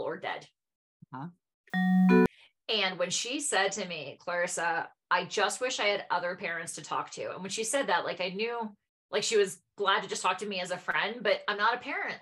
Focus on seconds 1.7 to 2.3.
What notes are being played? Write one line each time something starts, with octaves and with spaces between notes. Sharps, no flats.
F#3
B3 F#4 A4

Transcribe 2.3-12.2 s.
And when she said to me, Clarissa, I just wish I had other parents to talk to. And when she said that, like I knew, like she was glad to just talk to me as a friend, but I'm not a parent.